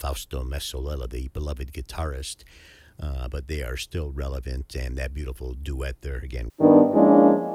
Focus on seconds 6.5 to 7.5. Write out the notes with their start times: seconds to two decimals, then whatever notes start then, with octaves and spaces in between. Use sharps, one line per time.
6.60 G2 D#3 B3 D4
6.94 F3 G#3 A#3 C#4 D4 E4